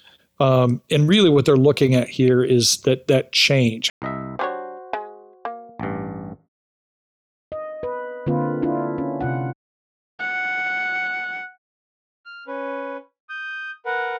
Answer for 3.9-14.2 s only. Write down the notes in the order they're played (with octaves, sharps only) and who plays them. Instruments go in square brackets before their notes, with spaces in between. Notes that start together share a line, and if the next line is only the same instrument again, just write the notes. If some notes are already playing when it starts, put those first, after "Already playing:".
[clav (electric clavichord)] C2 D#5 E5
[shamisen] G3 D4 C#5 [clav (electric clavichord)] F#4 C5
[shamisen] G#3
A#3
[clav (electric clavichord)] A1 G2
[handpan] D#5
B4
D3 A#3 C4 F4 B4
D4 E4 F4
C#4
C3 F4 F#5
[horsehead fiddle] F#5
[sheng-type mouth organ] F6
C#4 B4
D#6 G6
A#4 B4 F#5